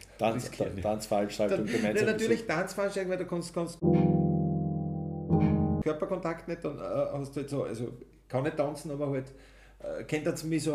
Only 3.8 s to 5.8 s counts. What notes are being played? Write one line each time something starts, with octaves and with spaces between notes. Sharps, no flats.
F2 D#3 G3 B3 F4
F1 D#2 D#3 G#3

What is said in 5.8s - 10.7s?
Körperkontakt nicht, dann äh, hast du halt so, also kann nicht tanzen, aber halt, äh, kennt das mich so